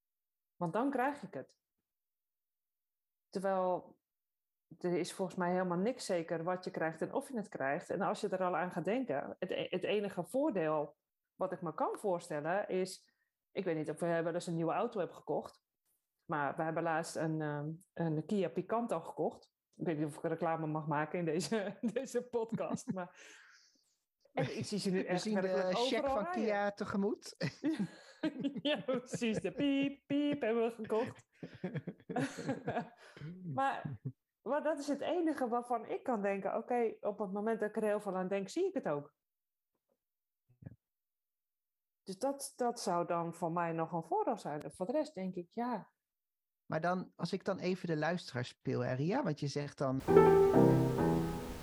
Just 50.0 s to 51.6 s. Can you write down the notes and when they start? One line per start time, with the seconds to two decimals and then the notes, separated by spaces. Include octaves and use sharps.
50.08 E2 G4
50.16 A4
50.26 G4
50.53 C3 E3 G3 A#3
50.98 E2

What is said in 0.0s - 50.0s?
Want dan krijg ik het. Terwijl er is volgens mij helemaal niks zeker wat je krijgt en of je het krijgt. En als je er al aan gaat denken, het, e-, het enige voordeel wat ik me kan voorstellen is, ik weet niet of jij wel eens een nieuwe auto hebt gekocht, maar we hebben laatst een, ehm, een Kia Picanto gekocht. Ik weet niet of ik reclame mag maken in deze, deze podcast, maar en ik zie ze nu echt zien de check van Kia tegemoet. ja, precies. De piep, piep hebben we gekocht. maar, maar dat is het enige waarvan ik kan denken... oké, op het moment dat ik er heel veel aan denk, zie ik het ook. Dus dat, dat zou dan voor mij nog een voordeel zijn. Voor de rest denk ik, ja... Maar dan, als ik dan even de luisteraar speel, Ria, want je zegt dan...